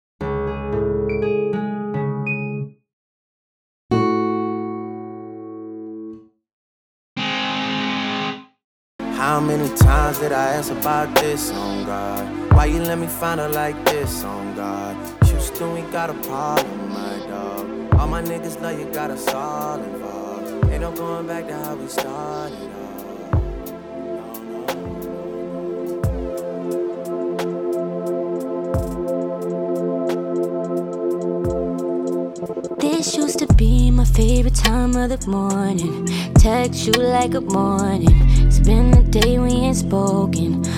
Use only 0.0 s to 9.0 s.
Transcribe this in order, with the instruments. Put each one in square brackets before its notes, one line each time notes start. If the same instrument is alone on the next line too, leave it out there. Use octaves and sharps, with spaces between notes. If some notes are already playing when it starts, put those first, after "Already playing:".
[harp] C#2
G#4
A2
D7
G#4
G#3
C#3
D#7
[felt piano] A2 [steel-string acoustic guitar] F#4
[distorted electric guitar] G#3 C4